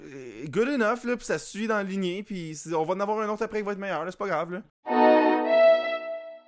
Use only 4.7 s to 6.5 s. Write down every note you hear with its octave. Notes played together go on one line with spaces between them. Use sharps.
B3 D#4 F#4 A4 D#5
E5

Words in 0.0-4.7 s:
euh, Good enough, là, pis ça se suit dans la lignée, pis on va en avoir un autre après qui va être meilleur, là, c'est pas grave, là.